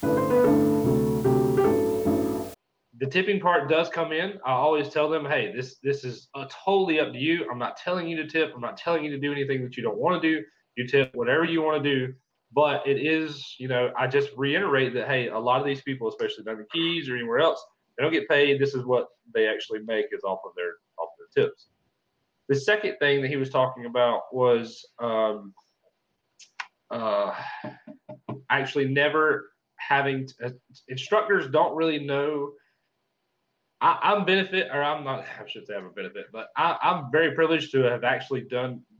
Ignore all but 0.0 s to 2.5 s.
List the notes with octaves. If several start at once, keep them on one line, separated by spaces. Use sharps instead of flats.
A1 G2 D3 A3 B4
C5
B3 B4
A1 G2 D3 A3 A4
D2 C3 F#3 A3
D2 C3 F#3 A3 G4
G4
A1 G2 F#3 A4
A1 G2 F#3